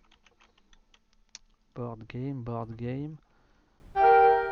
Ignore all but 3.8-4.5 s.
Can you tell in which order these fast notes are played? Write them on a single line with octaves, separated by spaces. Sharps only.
G4 E5 A#4